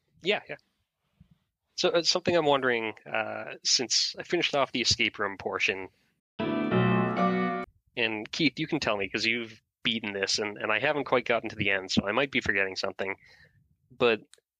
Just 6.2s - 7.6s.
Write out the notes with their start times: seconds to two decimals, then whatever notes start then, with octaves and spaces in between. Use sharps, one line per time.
6.40 D2 A3 B3 E4 D5
6.71 B1 F#3 A3 F4 C5
7.17 F#3 B3 F#4 D5 F5 D6